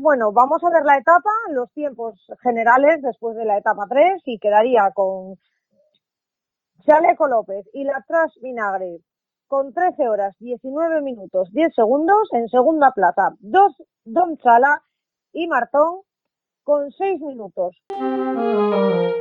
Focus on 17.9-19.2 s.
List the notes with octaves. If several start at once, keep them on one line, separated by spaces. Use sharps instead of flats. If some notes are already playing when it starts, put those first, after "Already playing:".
Already playing: G4
C4
C4
A#3 G#4
G#3
G3 A#4
F3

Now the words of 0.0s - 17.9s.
bueno, vamos a ver la etapa, los tiempos generales después de la etapa 3 y quedaría con Chaleco López y la Tras Vinagre con 13 horas 19 minutos 10 segundos en segunda plaza. Dos Don Chala y Martón con 6 minutos